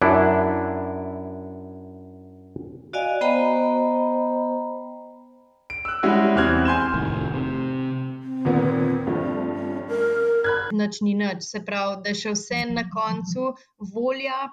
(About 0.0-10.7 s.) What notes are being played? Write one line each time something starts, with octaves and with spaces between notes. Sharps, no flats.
F#2 D4 E4
F#4 D5 D#5 F5 G#5
B3 C5 D#5 G5 A#5 B5
D7
E6 F#6
G3 G#3 C#4 E4 F#4
E2 E3 C4 F6 F#6 G#6
G#5 C6 G6 E7
F1 A2 D#3
C3
C4
D#2 A#2 B3
G2 F3 A3
C#4
A#4
B5 F#6 G#6